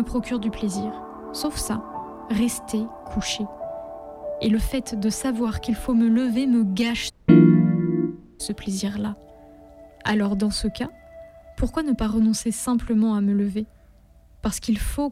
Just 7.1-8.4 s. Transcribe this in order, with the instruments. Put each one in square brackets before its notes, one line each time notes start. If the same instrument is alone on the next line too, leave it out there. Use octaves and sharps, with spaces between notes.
[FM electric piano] E3 F#3 A#3 D4 E4 F4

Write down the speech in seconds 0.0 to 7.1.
procure du plaisir, sauf ça, rester couché. Et le fait de savoir qu'il faut me lever me gâche